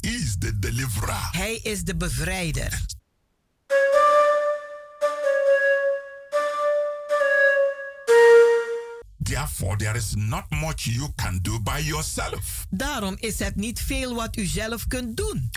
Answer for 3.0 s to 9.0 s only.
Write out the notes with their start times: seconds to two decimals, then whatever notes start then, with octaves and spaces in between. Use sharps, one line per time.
3.71 C#5
3.93 D5
5.02 D5
5.24 C#5
5.46 C#5
6.33 D5
7.10 D5
7.21 C#5
8.08 A#4